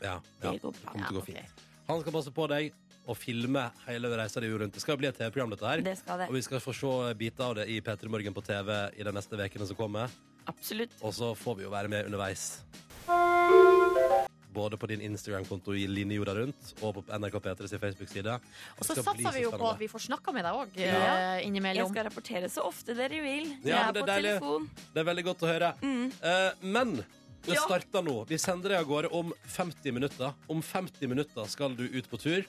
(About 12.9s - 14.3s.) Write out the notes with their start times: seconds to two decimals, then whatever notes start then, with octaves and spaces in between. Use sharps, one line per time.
13.09 F4 F5
13.49 F#4 A4
13.95 C5 E5
14.10 C#5 G5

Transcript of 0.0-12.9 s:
Ja, ja. Det går Det bra. å gå fint. Han skal passe på deg og filme hele reisa di rundt. Det skal bli et TV-program, dette her. Det skal Og vi skal få se biter av det i P3 Morgen på TV i de neste ukene som kommer. Absolutt. Og så får vi jo være med underveis.